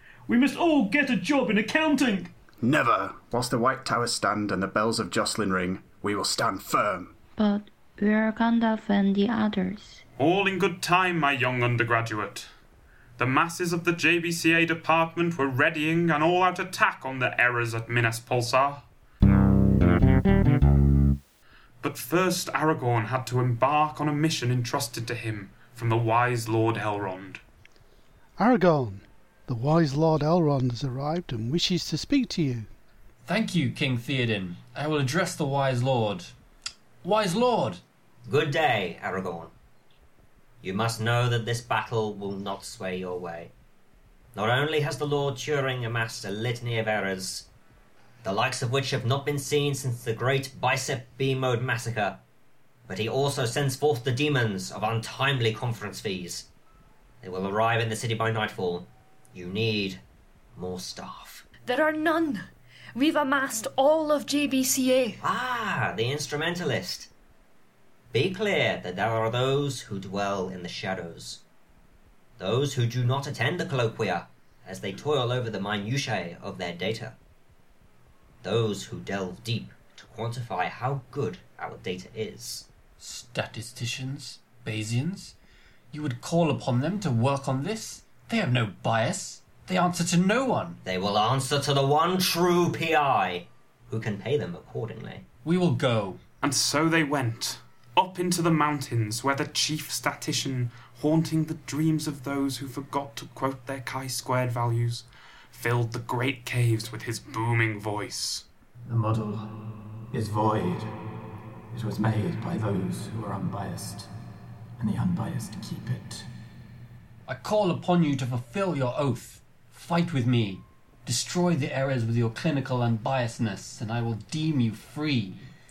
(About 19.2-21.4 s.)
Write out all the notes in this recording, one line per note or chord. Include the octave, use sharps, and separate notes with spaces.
C2 G2
F2 A2
F#1 B1 F#2 C3
D#1 G3
B2 D3
C#2